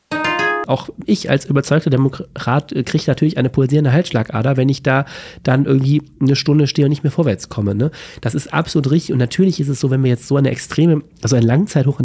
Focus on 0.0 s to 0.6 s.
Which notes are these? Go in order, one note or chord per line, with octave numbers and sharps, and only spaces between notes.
D#4
F4
G#4